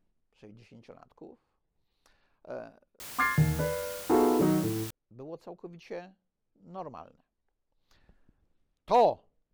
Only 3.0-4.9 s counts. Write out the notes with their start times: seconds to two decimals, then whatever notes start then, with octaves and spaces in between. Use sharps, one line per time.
3.18 C6 D6 F6 G#6 A6 C7
3.38 D#2
3.59 B4 D5
4.09 B3 D#4 F4 F#4 G#4 A4
4.39 D#3 F#3 D#4
4.63 A2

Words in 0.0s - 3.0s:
60-latków e,